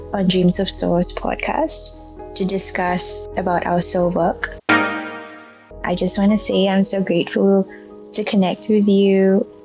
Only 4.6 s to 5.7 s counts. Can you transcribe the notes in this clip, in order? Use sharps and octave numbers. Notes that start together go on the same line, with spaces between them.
G#2 G3 A#3 D#4 A#4